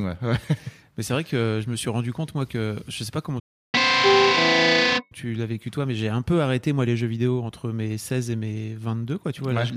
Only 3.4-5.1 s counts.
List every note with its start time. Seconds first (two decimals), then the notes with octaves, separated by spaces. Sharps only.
3.75 B3 C5
4.04 G4
4.36 E3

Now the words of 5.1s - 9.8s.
tu l'as vécu toi, mais j'ai un peu arrêté, moi, les jeux vidéo entre mes 16 et mes 22, quoi, tu vois, l'âge Ouais.